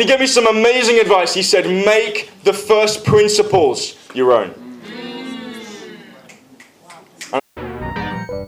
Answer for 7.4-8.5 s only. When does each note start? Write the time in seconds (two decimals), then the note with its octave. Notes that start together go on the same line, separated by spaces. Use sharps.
7.57 D#2 B2
7.82 B1 F#2 A#5
7.96 F1 G#2 F3 G#3 B3 D5 G6
8.11 A#2 F3 G3 C#7
8.29 E1 G2 B4 D5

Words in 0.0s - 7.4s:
he gave me some amazing advice. He said, make the first principles your own. And